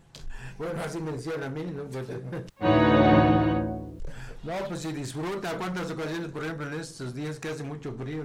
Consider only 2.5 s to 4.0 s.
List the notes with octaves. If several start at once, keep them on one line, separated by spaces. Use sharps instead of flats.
A1 D2 E3 D#4 C#5 F#5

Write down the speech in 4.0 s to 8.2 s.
no, pues si disfruta, ¿cuántas ocasiones, por ejemplo, en estos días que hace mucho frío?